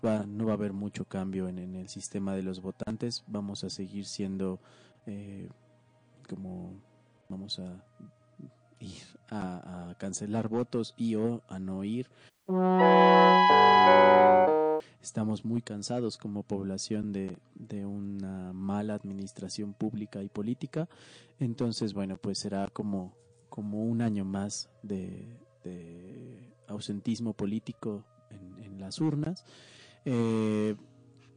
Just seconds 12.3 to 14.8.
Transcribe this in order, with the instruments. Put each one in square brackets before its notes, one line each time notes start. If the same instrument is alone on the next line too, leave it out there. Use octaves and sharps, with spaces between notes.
[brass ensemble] F#3
[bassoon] E3 [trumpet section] G#5 B5
[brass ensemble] G2 B2 F#5 [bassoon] D3
[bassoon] F#3
D#3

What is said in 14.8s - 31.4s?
estamos muy cansados como población de, de una mala administración pública y política entonces bueno pues será como como un año más de, ausentismo político en, las urnas. Eh,